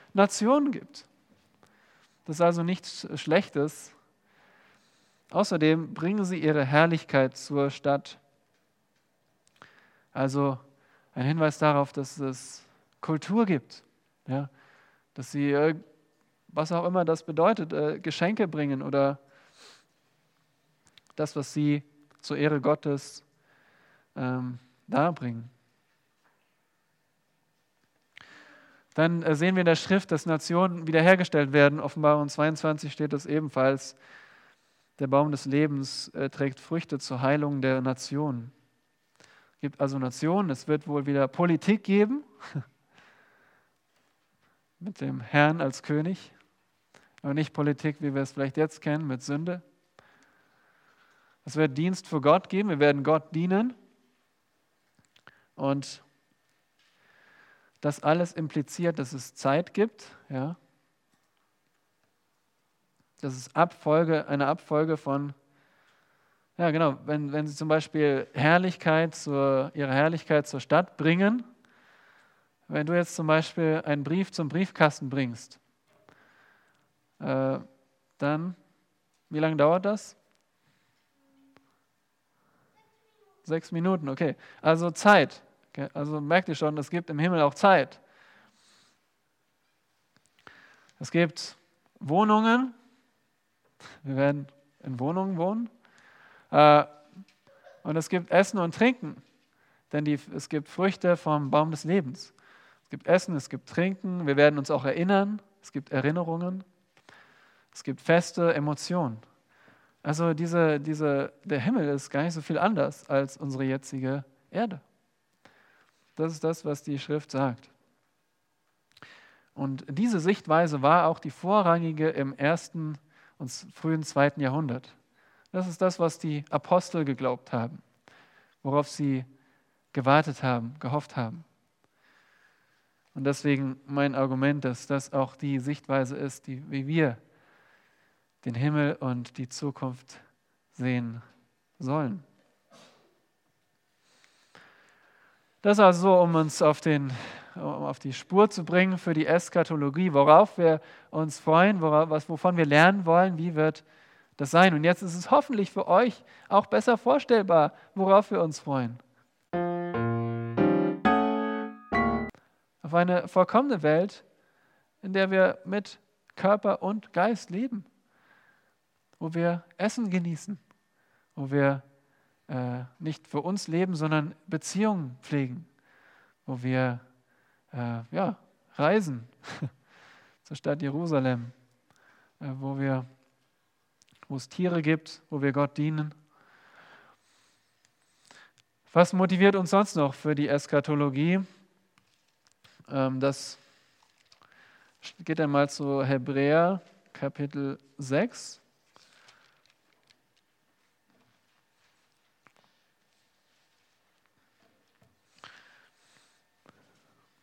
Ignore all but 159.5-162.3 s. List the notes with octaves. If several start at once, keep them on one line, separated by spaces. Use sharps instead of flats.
F3
A#2
D#3 F3 G3 C#4
A3 C#4 F#5 D#6 G#6
D1 A#3 C#6 B6